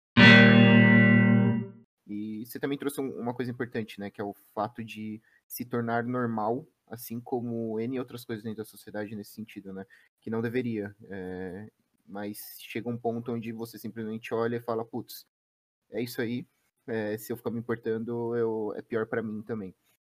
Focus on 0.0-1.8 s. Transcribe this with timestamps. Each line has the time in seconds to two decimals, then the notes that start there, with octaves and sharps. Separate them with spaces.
0.17 A#2 G3